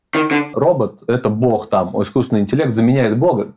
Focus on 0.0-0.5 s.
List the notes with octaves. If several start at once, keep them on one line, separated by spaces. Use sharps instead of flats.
D#3
D3